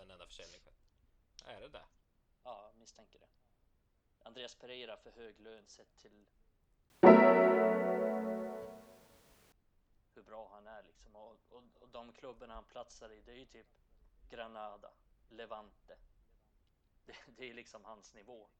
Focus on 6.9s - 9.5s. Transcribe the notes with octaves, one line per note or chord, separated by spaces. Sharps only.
F#3 A3 B3 C#4 A#4 E5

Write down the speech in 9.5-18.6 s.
hur bra han är liksom. Och, och, och de klubbarna han platsar i, det är ju typ Granada, Levante. Det, det är liksom hans nivå.